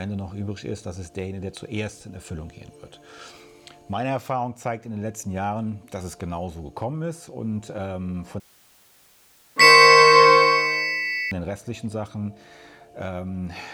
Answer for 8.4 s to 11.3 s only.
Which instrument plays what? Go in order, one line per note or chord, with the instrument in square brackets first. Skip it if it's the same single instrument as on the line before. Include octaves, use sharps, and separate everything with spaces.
[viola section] D#3 C5 [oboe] C#6 [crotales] B6 C#7 E7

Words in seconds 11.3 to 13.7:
den restlichen Sachen, ähm,